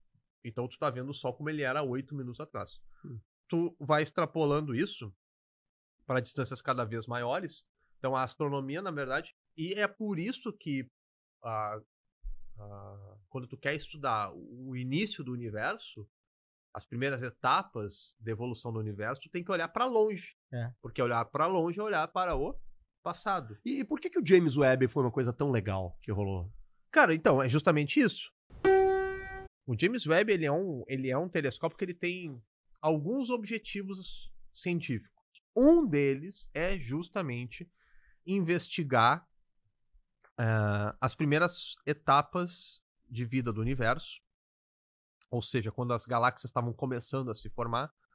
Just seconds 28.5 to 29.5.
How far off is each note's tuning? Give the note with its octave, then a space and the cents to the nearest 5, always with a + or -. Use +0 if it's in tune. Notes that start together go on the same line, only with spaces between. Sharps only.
G4 -45